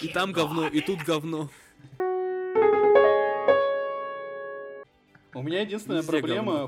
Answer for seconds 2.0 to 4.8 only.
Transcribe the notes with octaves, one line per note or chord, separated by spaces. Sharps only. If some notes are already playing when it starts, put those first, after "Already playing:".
Already playing: F#4
A4
G#4
G#4
G#4
C#5
D#5
C#5